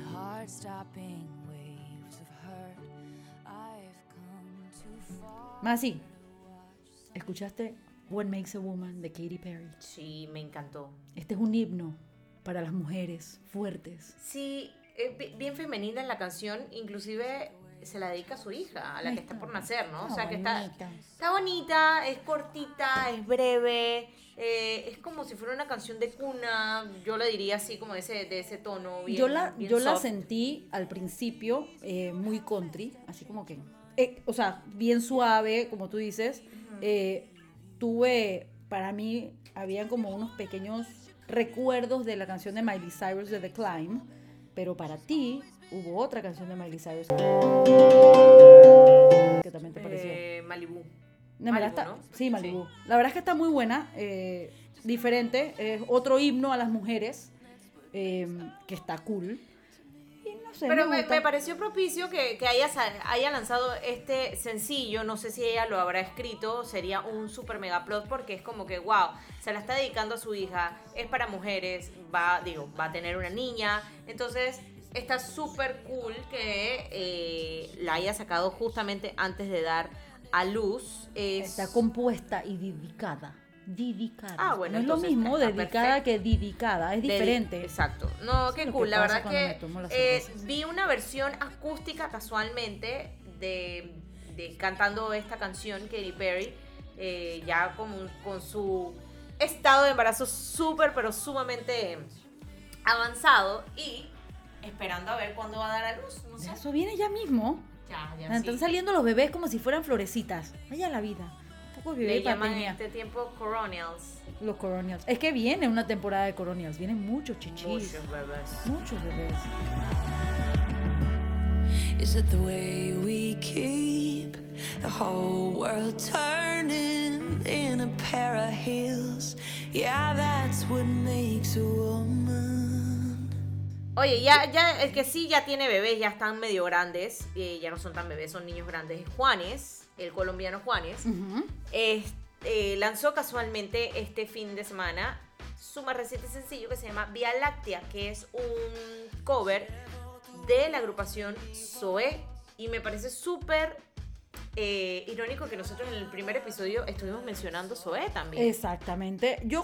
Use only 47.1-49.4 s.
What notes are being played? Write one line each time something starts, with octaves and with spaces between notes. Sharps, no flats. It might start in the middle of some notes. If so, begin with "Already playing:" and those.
Already playing: D3 C4
G3
C4
C3 C4
D4
C3 C4
D4
C4 C5
D3
C4
D3
E3 A4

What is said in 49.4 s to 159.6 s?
que también te pareció. Eh, Malibu. No, Malibu, está- ¿no? Sí, Malibu. La verdad es que está muy buena, eh, diferente, es otro himno a las mujeres, eh, que está cool. Sé, Pero me me, gusta. me pareció propicio que, que haya, haya lanzado este sencillo. No sé si ella lo habrá escrito. Sería un super mega plot porque es como que, wow, se la está dedicando a su hija. Es para mujeres. Va, digo, va a tener una niña. Entonces, está súper cool que eh, la haya sacado justamente antes de dar a luz. Es- Está compuesta y dedicada. Dedicada. Ah, bueno, no es lo mismo está dedicada perfecto. que dedicada, es diferente. Exacto. No, qué cool. que La verdad que eh, vi una versión acústica casualmente de, de cantando esta canción Katy Perry, eh, ya como con su estado de embarazo súper, pero sumamente avanzado y esperando a ver cuándo va a dar a luz. No sé. Eso viene ya mismo. Ya, ya Están sí. saliendo los bebés como si fueran florecitas. Vaya la vida. Poco Le llaman en este tiempo coronials. Los coronials. Es que viene una temporada de coronials. Vienen muchos chichis. Muchos bebés. Muchos bebés. Is it the way we keep the whole world turning in a pair of heels? Yeah, that's what makes a woman. Oye, ya, ya, el que sí ya tiene bebés, ya están medio grandes, eh, ya no son tan bebés, son niños grandes. Es Juanes, el colombiano Juanes, eh, lanzó casualmente este fin de semana su más reciente sencillo que se llama Vía Láctea, que es un cover de la agrupación Zoé. Y me parece súper eh, irónico que nosotros en el primer episodio estuvimos mencionando Zoé también. Exactamente. Yo